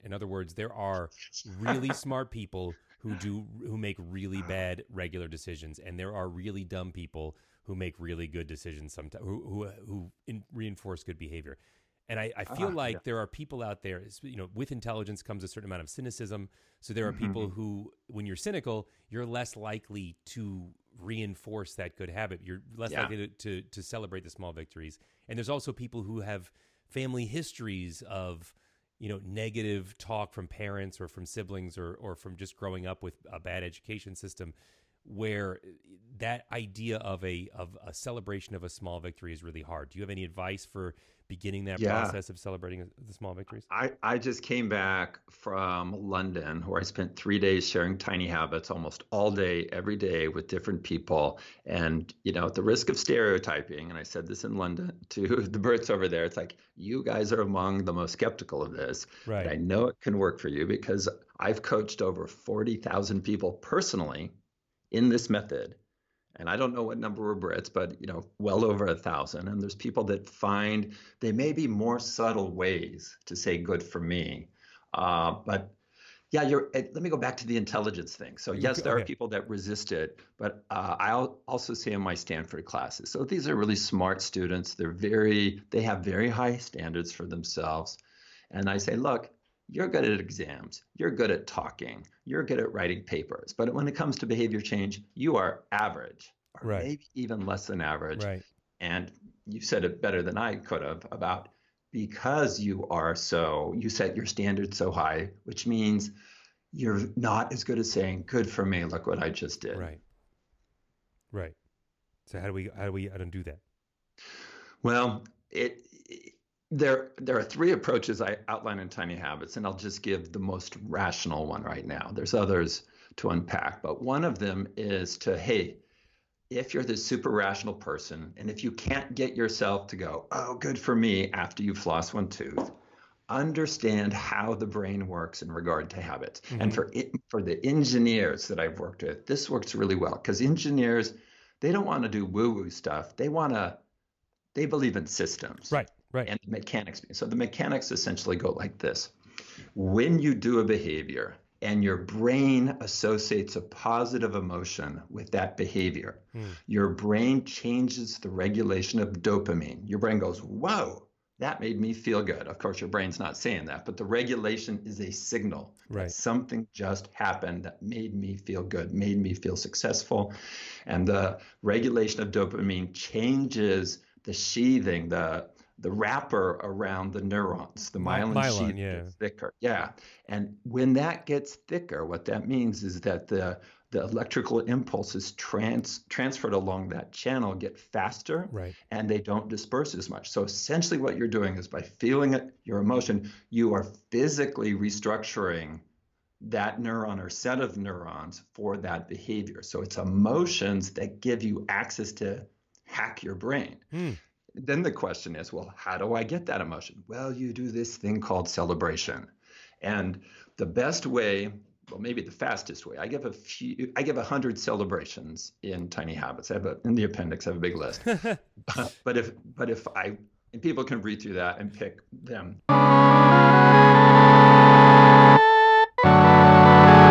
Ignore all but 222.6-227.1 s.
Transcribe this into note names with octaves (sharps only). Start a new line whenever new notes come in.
C#3 G#3 B3 D4
C#4
D4
F4
F#4
G#4
A4
A4
B4
F#2 D3 F#3 A3 C#5
B4
C#5
B4
G#4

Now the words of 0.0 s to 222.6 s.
In other words, there are really smart people who do who make really bad regular decisions, and there are really dumb people who make really good decisions sometimes who who, who in, reinforce good behavior. And I, I feel ah, like yeah. there are people out there, you know, with intelligence comes a certain amount of cynicism. So there are mm-hmm. people who, when you're cynical, you're less likely to reinforce that good habit. You're less yeah. likely to, to, to celebrate the small victories. And there's also people who have family histories of, you know, negative talk from parents or from siblings or, or from just growing up with a bad education system where eh, that idea of a of a celebration of a small victory is really hard. Do you have any advice for beginning that yeah. process of celebrating the small victories? I, I just came back from London where I spent three days sharing tiny habits almost all day, every day with different people. And, you know, at the risk of stereotyping, and I said this in London to the Brits over there, it's like, you guys are among the most skeptical of this. Right. But I know it can work for you because I've coached over 40,000 people personally in this method and I don't know what number of Brits, but you know, well over a thousand. And there's people that find they may be more subtle ways to say "good for me," uh, but yeah, you're. Eh, let me go back to the intelligence thing. So yes, there are people that resist it, but uh, I also see in my Stanford classes. So these are really smart students. They're very. They have very high standards for themselves, and I say, look, you're good at exams, you're good at talking, you're good at writing papers. But when it comes to behavior change, you are average, or right. maybe even less than average. Right. And you said it better than I could have about because you are so, you set your standards so high, which means you're not as good as saying, good for me, look what I just did. Right. Right. So how do we, how do we, how do we do that? Well, it, it there, there are three approaches I outline in Tiny Habits, and I'll just give the most rational one right now. There's others to unpack, but one of them is to, hey, if you're this super rational person, and if you can't get yourself to go, oh, good for me, after you floss one tooth, understand how the brain works in regard to habits. Mm-hmm. And for it, for the engineers that I've worked with, this works really well because engineers, they don't want to do woo-woo stuff. They want to, they believe in systems. Right right. and mechanics. So the mechanics essentially go like this. When you do a behavior and your brain associates a positive emotion with that behavior, mm. your brain changes the regulation of dopamine. Your brain goes, whoa, that made me feel good. Of course, your brain's not saying that, but the regulation is a signal right. something just happened that made me feel good, made me feel successful. And the regulation of dopamine changes the sheathing, the the wrapper around the neurons, the myelin, myelin sheath yeah. gets thicker. Yeah. And when that gets thicker, what that means is that the the electrical impulses trans, transferred along that channel get faster right. and they don't disperse as much. So essentially what you're doing is by feeling it, your emotion, you are physically restructuring that neuron or set of neurons for that behavior. So it's emotions that give you access to hack your brain. Hmm. Then the question is, well, how do I get that emotion? Well, you do this thing called celebration. And the best way, well, maybe the fastest way, I give a few, I give a hundred celebrations in Tiny Habits. I have a, in the appendix, I have a big list. but if, but if I, and people can read through that and pick them.